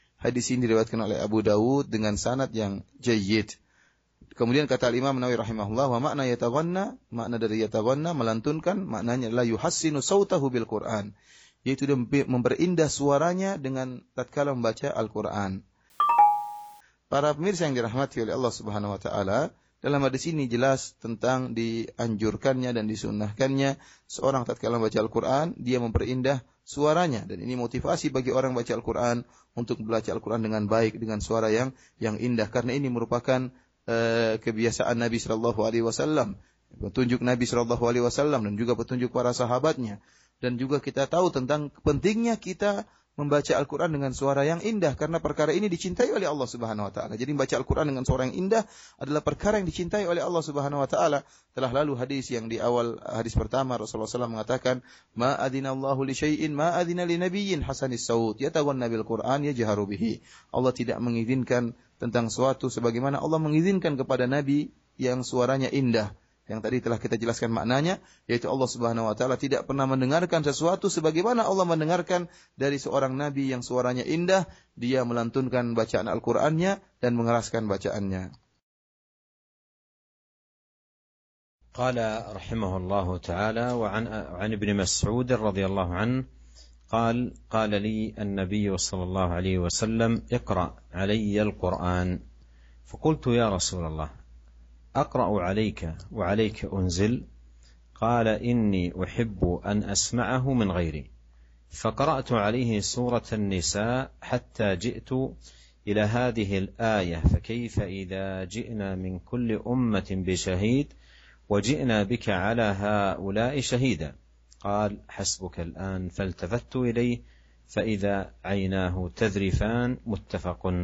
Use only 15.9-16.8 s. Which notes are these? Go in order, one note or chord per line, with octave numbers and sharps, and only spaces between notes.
D6
A#5
G#5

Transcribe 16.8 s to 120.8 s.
Para pemirsa yang dirahmati oleh Allah Subhanahu wa taala, dalam hadis ini jelas tentang dianjurkannya dan disunnahkannya seorang tatkala membaca Al-Qur'an dia memperindah suaranya. Dan ini motivasi bagi orang baca Al-Qur'an untuk membaca Al-Qur'an dengan baik dengan suara yang yang indah. Karena ini merupakan uh, kebiasaan Nabi sallallahu alaihi wasallam petunjuk Nabi sallallahu alaihi wasallam dan juga petunjuk para sahabatnya. Dan juga kita tahu tentang pentingnya kita membaca Al-Quran dengan suara yang indah karena perkara ini dicintai oleh Allah Subhanahu Wa Taala. Jadi membaca Al-Quran dengan suara yang indah adalah perkara yang dicintai oleh Allah Subhanahu Wa Taala. Telah lalu hadis yang di awal hadis pertama Rasulullah SAW mengatakan, Ma adina Allahu li syai'in ma adina li nabiyyin hasanis saut yatawanna bil Quran yajharu bihi. Allah tidak mengizinkan tentang suatu sebagaimana Allah mengizinkan kepada nabi yang suaranya indah yang tadi telah kita jelaskan maknanya yaitu Allah Subhanahu wa taala tidak pernah mendengarkan sesuatu sebagaimana Allah mendengarkan dari seorang nabi yang suaranya indah dia melantunkan bacaan Al-Qur'annya dan mengeraskan bacaannya قال رحمه الله تعالى وعن عن ابن مسعود رضي الله عنه قال قال لي النبي صلى الله عليه وسلم اقرا علي القران فقلت يا رسول الله أقرأ عليك وعليك أنزل. قال إني أحب أن أسمعه من غيري. فقرأت عليه سورة النساء حتى جئت إلى هذه الآية فكيف إذا جئنا من كل أمة بشهيد وجئنا بك على هؤلاء شهيدا؟ قال حسبك الآن فالتفت إليه فإذا عيناه تذرفان متفق